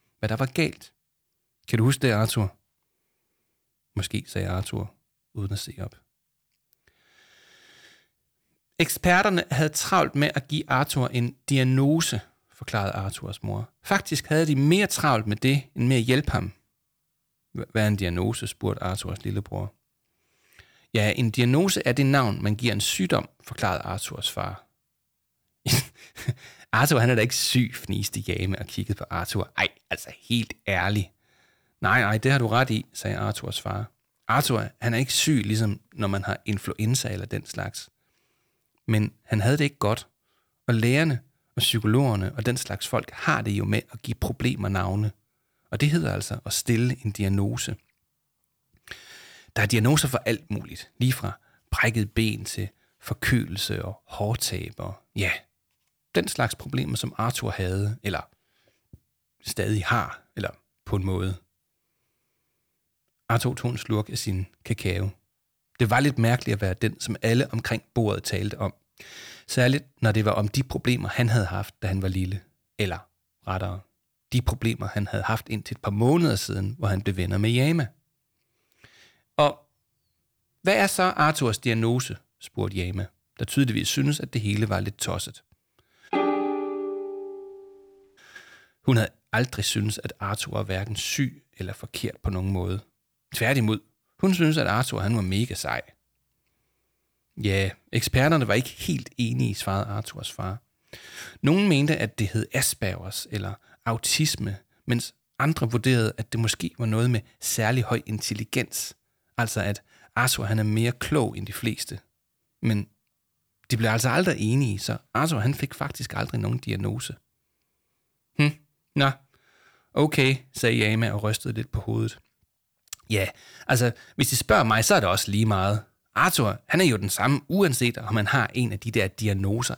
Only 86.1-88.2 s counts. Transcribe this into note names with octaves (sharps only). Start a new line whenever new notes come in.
D4 G4 G#4